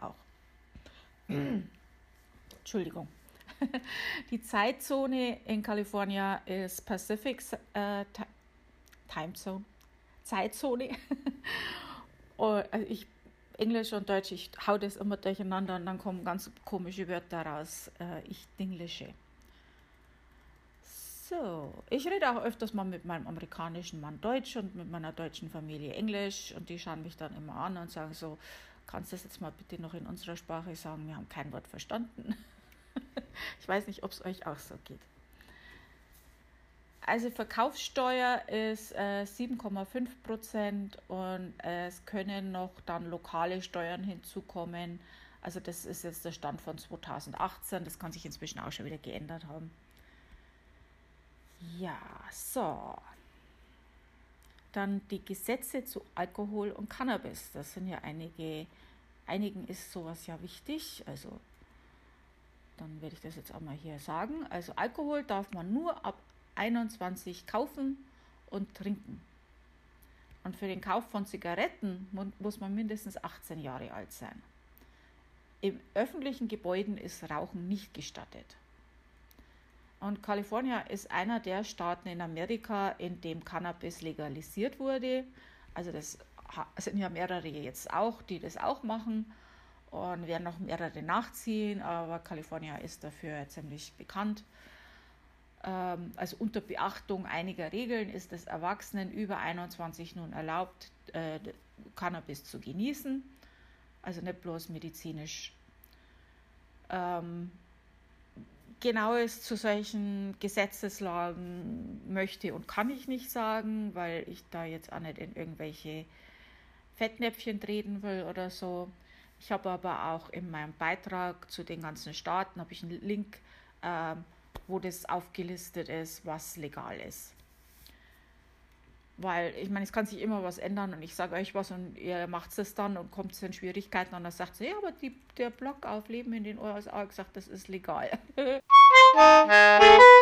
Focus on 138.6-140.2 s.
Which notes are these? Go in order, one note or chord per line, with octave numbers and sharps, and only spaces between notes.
C#6
C5 C6
D#4 A5
G#3
A3 G#4 A4
B4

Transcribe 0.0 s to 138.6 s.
auch. Entschuldigung. Die Zeitzone in Kalifornien ist Pacific äh, Time Zone. Zeitzone. oh, also ich, Englisch und Deutsch, ich hau das immer durcheinander und dann kommen ganz komische Wörter raus. Äh, ich dinglische. So, ich rede auch öfters mal mit meinem amerikanischen Mann Deutsch und mit meiner deutschen Familie Englisch und die schauen mich dann immer an und sagen so, kannst du das jetzt mal bitte noch in unserer Sprache sagen? Wir haben kein Wort verstanden. ich weiß nicht, ob es euch auch so geht. Also Verkaufssteuer ist äh, 7,5 Prozent und äh, es können noch dann lokale Steuern hinzukommen. Also das ist jetzt der Stand von 2018. Das kann sich inzwischen auch schon wieder geändert haben. Ja, so. Dann die Gesetze zu Alkohol und Cannabis. Das sind ja einige, einigen ist sowas ja wichtig. Also dann werde ich das jetzt auch mal hier sagen. Also Alkohol darf man nur ab 21 kaufen und trinken. Und für den Kauf von Zigaretten muss man mindestens 18 Jahre alt sein. Im öffentlichen Gebäuden ist Rauchen nicht gestattet. Und Kalifornien ist einer der Staaten in Amerika, in dem Cannabis legalisiert wurde. Also das sind ja mehrere jetzt auch, die das auch machen und werden noch mehrere nachziehen, aber Kalifornien ist dafür ziemlich bekannt. Ähm, also unter Beachtung einiger Regeln ist es Erwachsenen über 21 nun erlaubt, äh, Cannabis zu genießen, also nicht bloß medizinisch. Ähm, Genaues zu solchen Gesetzeslagen möchte und kann ich nicht sagen, weil ich da jetzt auch nicht in irgendwelche Fettnäpfchen treten will oder so. Ich habe aber auch in meinem Beitrag zu den ganzen Staaten habe ich einen Link, äh, wo das aufgelistet ist, was legal ist. Weil ich meine, es kann sich immer was ändern und ich sage euch was und ihr macht es dann und kommt es in Schwierigkeiten und dann sagt sie, ja, aber die, der Blog auf Leben in den USA gesagt, das ist legal.